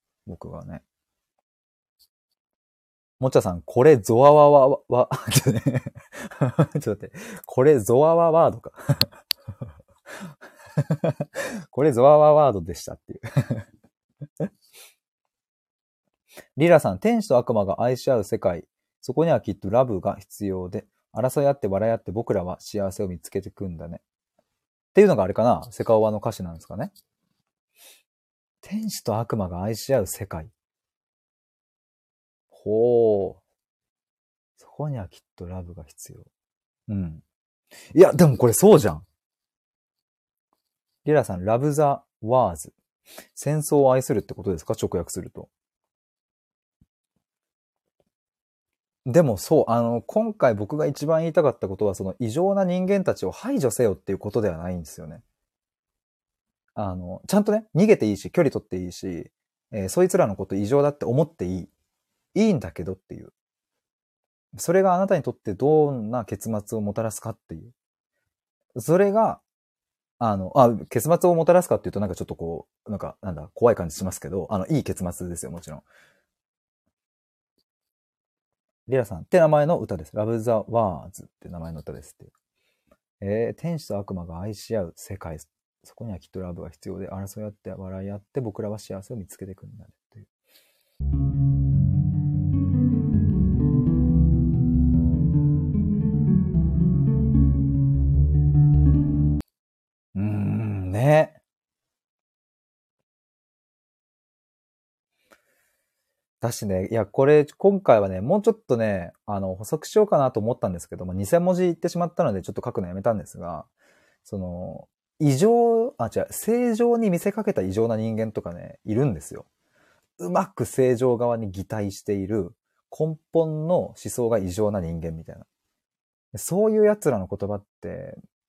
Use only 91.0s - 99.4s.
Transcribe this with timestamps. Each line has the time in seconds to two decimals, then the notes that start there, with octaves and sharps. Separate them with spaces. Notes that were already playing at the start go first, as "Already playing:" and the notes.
Already playing: C#2
91.13 C#3
91.33 C#3
91.52 C#2
91.72 F#2
91.93 D3
92.13 D3
92.33 F#2
92.53 F#2 C#4
92.73 D3 B3
92.93 D3 A3
93.13 F#2 G#3
93.33 C#2 F#3
93.53 B2
93.60 D3
93.73 B2
93.86 E3
93.94 C#2
94.14 C#2
94.33 B2
94.53 B2
94.74 C#2
94.94 E2
95.13 D3
95.34 D3
95.54 E2
95.74 E2 G#3
95.94 D3
96.01 A3
96.13 D3
96.27 F#3
96.34 E2
96.54 C#2 E3
96.74 C#3
96.80 F#3
96.94 C#3
97.07 A3
97.14 C#2
97.34 C#2 C#4
97.54 C#3
97.74 C#3
97.94 C#2
98.14 D2
98.34 D3
98.54 D3
98.74 D2
98.86 C#4
98.94 D2 D4
99.15 D3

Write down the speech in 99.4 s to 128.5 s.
うーん、ね。だしね、いや、これ、今回はね、もうちょっとね、あの、補足しようかなと思ったんですけど、まあ、2000文字言ってしまったので、ちょっと書くのやめたんですが、その、異常、あ、違う、正常に見せかけた異常な人間とかね、いるんですよ。うまく正常側に擬態している根本の思想が異常な人間みたいな。そういう奴らの言葉って、